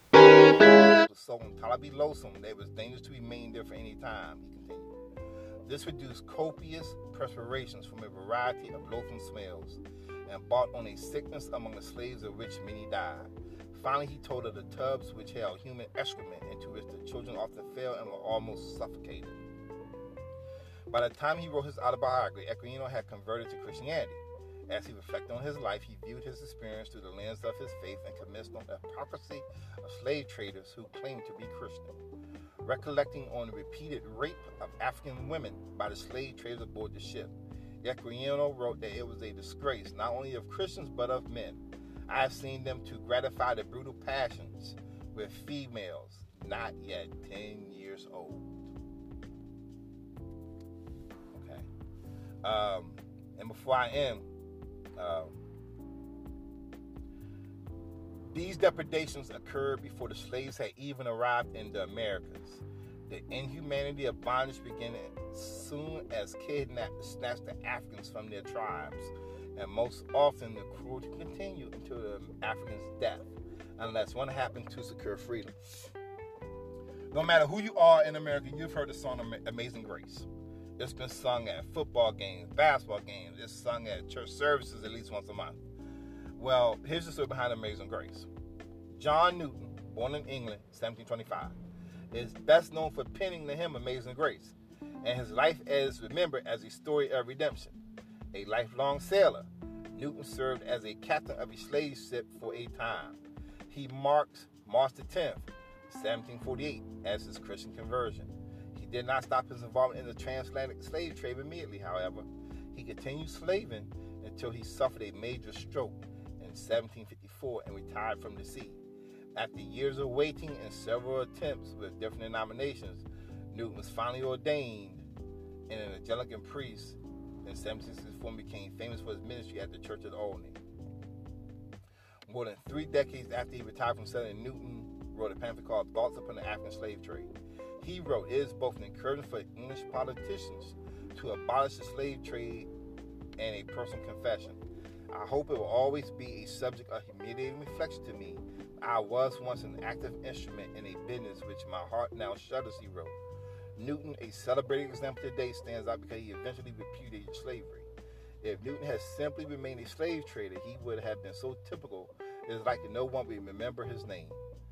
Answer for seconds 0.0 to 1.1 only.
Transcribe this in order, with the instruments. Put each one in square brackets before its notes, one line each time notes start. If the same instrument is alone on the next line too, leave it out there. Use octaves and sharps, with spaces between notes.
[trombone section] D#3 [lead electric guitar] C#4 [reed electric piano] G4 [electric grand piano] A#4 B4 G#5
[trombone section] G#3 C#4 F4 [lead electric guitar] E4 [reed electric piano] G#4 [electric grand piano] F#6 G#6 B6